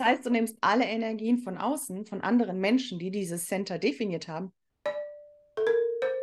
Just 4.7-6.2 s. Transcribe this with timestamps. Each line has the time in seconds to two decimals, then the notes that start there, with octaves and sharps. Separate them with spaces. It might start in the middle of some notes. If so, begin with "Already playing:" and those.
4.86 D5
5.57 A4
5.67 A#4
6.02 C5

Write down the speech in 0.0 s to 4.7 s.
heißt, du nimmst alle Energien von außen, von anderen Menschen, die dieses Center definiert haben,